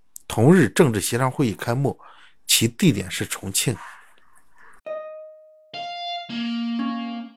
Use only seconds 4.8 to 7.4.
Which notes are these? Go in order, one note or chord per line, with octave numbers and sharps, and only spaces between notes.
D#5
F5
A#3
C#4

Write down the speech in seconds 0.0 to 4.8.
同日，政治协商会议开幕，其地点是重庆。